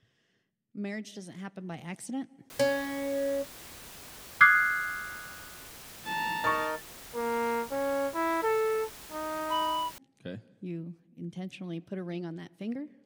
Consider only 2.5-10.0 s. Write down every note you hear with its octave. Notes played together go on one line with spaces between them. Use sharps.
C#4
D6 D#6 F6 F#6 G#6 C7
A5 A#5
D#4 A#4 D#5 C#6 A6
A#3
C#4
E4
A4
D#4
B5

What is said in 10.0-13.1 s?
Okay. You intentionally put a ring on that finger.